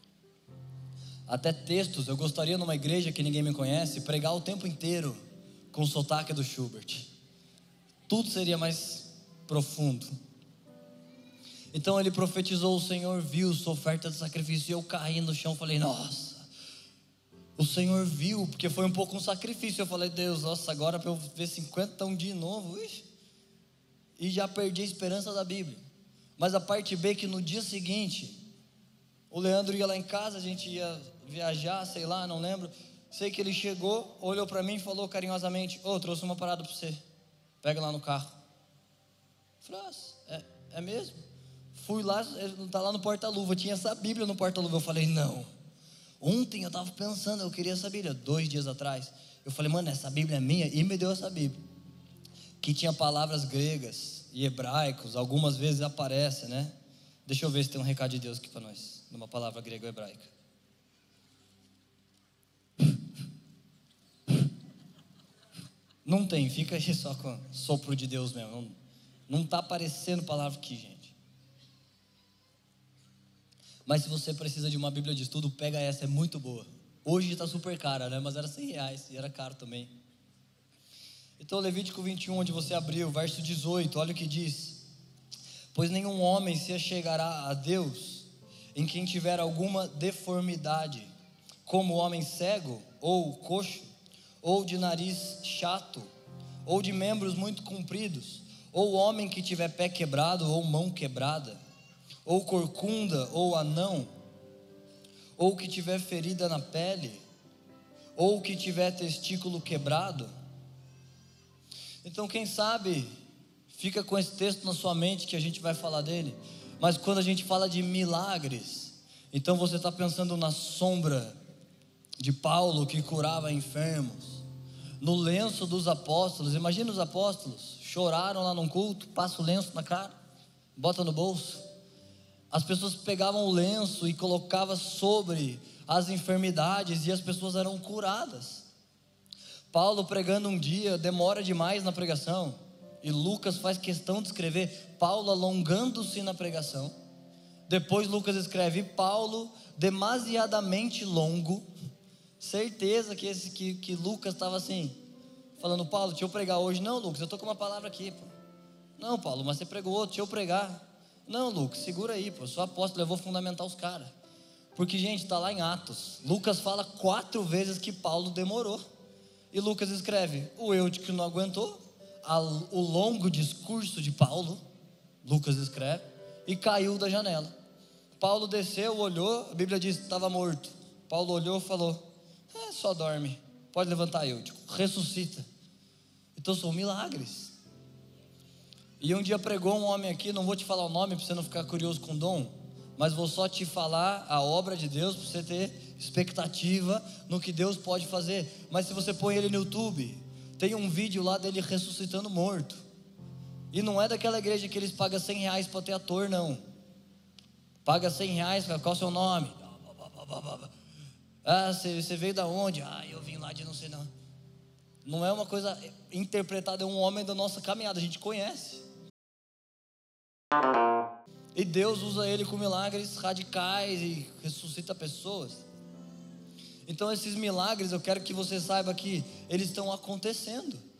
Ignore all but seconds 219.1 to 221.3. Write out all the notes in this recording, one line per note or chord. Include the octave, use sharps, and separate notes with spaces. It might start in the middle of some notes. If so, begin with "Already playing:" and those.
D3
C3
A#2